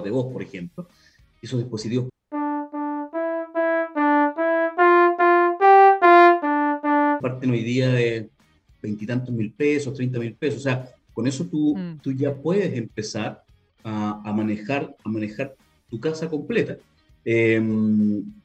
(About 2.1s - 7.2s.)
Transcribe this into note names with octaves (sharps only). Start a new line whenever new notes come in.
D4
D4
E4
E4
D4
E4
F4
F4
G4
F4
D4
D4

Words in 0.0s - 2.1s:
de voz, por ejemplo. Esos dispositivos